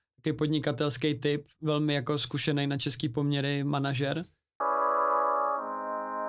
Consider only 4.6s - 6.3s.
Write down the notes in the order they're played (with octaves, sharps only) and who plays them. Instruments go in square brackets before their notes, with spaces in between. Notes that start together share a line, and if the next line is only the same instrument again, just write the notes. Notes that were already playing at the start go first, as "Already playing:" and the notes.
Already playing: [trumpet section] C#4 E4 G#4 B4 D5
G#3 C4 D#4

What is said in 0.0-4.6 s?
takový podnikatelský typ, velmi jako zkušený na český poměry manažer,